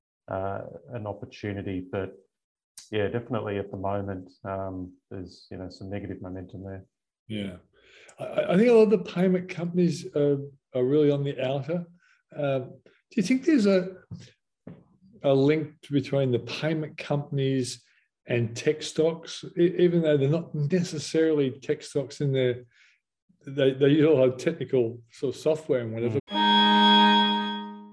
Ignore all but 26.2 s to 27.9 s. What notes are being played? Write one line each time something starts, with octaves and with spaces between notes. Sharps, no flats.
G#3 D#4 G#6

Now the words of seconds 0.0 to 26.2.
uh, an opportunity. But yeah, definitely at the moment, um, there's you know some negative momentum there. Yeah, I, I think a lot of the payment companies are, are really on the outer. Um, do you think there's a a link between the payment companies and tech stocks, even though they're not necessarily tech stocks in their they, they all have technical sort of software and whatever.